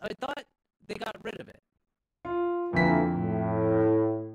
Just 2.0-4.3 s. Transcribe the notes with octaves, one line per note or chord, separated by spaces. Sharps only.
F4
F2 D3 E3 A#3 B6
A2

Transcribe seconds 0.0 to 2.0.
I thought they got rid of it.